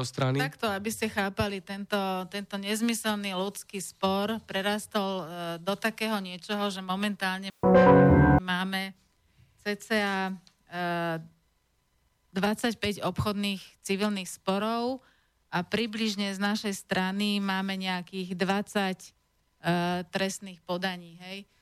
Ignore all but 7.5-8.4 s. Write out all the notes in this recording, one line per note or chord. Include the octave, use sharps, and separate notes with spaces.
F#3 B4
C5
C#3 B4
D2